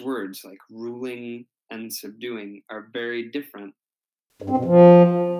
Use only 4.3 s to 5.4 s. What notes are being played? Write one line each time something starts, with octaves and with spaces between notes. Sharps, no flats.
G2
C4
B2
F3